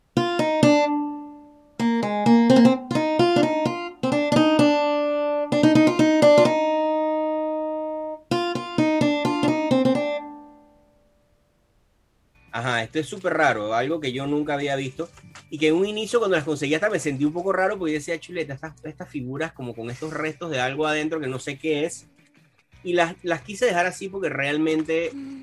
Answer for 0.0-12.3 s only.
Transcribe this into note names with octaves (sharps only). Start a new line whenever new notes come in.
F4
D#4
D4
A#3
G#3
A#3
C4
A#3
C4
F4
D#4
F4
D4
D#4
F4
C4
D4
D4
D#4
D4
D4
D#4
D#4
F4
D#4
D4
F4
D#4
F4
F4
D#4
D4
F4
D4
D#4
C4
C4
D4